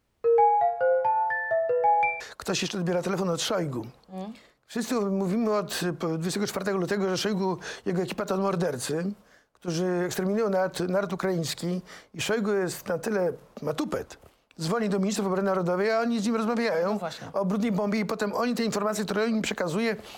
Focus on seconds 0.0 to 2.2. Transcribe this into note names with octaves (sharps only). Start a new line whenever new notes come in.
A#4
G#5
F5
C5
A5
A6
E5
B4
G#5
D7